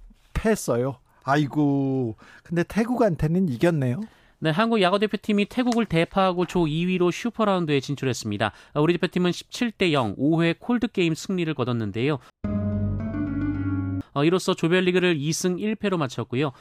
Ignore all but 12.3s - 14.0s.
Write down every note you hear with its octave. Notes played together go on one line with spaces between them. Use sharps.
G2 G#3
G1
G1 A3
D4
G1 C#4
D4
G2 C#4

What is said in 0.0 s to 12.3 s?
패했어요. 아이고 근데 태국한테는 이겼네요. 네, 한국 야구 대표팀이 태국을 대파하고 조 2위로 슈퍼라운드에 진출했습니다. 어, 우리 대표팀은 17대 0 5회 콜드 게임 승리를 거뒀는데요.